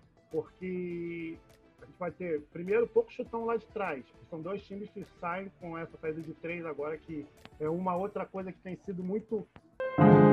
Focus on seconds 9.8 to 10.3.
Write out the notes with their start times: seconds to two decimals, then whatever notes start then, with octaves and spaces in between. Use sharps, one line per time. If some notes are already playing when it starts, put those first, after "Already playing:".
Already playing: C5
9.98 D3 F3 G#3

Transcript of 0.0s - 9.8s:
porque a gente vai ter, primeiro, pouco chutão lá de trás. São dois times que saem com essa saída de três agora, que é uma outra coisa que tem sido muito